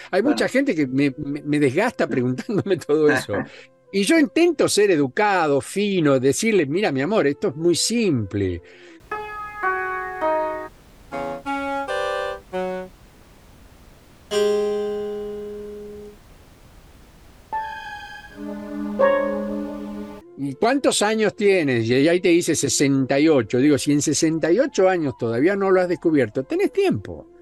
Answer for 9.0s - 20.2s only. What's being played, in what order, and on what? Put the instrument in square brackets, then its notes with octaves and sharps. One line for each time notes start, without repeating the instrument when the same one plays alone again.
[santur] G#4
F#4
D#4
[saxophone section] E2 C#3 C#4
C#4
G4 B4 C5 D5
F#3
[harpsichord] G#3 G4
[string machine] G#5 G6 G#6 [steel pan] A5
[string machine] G#3 D4
[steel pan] C5 C#5 A#5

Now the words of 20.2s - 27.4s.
¿Cuántos años tienes? Y ahí te dice 68. Digo, si en 68 años todavía no lo has descubierto, tenés tiempo.